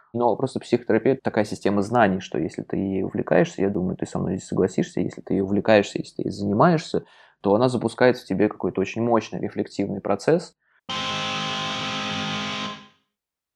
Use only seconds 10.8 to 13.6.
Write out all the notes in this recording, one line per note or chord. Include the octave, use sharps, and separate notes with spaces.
G#3 C4